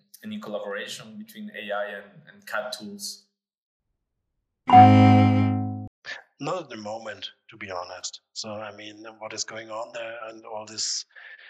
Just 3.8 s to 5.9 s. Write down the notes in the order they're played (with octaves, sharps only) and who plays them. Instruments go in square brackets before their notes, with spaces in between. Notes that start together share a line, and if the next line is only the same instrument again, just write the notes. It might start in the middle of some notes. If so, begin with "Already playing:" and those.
[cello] G#2 C4 [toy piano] F#5 B5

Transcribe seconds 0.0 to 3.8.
any collaboration between AI and, and CAD tools?